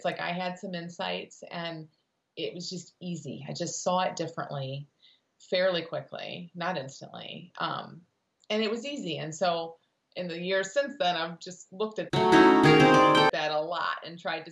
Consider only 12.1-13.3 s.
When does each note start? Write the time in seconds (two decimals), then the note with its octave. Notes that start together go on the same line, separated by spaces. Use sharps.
12.13 F#3 A3
12.32 C#4 D#4 E4 F#4
12.63 D#3 G#4 A#4
12.80 C4 C5
12.94 D5
13.15 A4 G5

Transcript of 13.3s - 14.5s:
that a lot and tried to